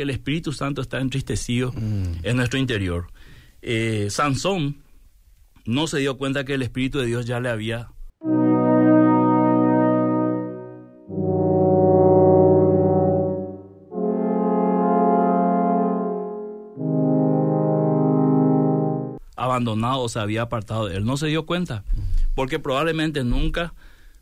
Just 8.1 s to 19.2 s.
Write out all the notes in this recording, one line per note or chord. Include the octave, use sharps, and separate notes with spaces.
B2 F#3 B3 D#4
G2 D#3 F#3
F#3 A3 C4 F4 G#4
C3 D#3 G#3 C4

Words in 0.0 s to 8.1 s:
el Espíritu Santo está entristecido en nuestro interior. Eh, Sansón no se dio cuenta que el Espíritu de Dios ya le había